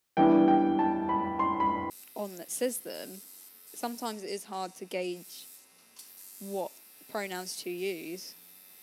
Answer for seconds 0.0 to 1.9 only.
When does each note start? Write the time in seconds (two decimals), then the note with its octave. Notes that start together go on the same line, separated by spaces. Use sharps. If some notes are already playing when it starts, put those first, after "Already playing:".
0.17 E3 G3 B3 D4 G5
0.48 G5
0.79 A5
1.09 B5
1.39 C6
1.60 B5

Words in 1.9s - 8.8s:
on that says them, sometimes it is hard to gauge what pronouns to use.